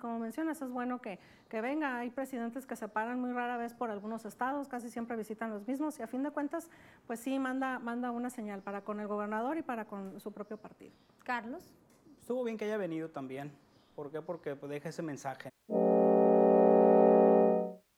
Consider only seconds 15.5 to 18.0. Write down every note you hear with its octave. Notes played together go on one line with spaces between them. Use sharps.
F#3 A3 C#4 G4 B4 D#5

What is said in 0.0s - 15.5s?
como mencionas, es bueno que, que venga. Hay presidentes que se paran muy rara vez por algunos estados, casi siempre visitan los mismos y a fin de cuentas, pues sí, manda, manda una señal para con el gobernador y para con su propio partido. Carlos. Estuvo bien que haya venido también. ¿Por qué? Porque pues, deja ese mensaje,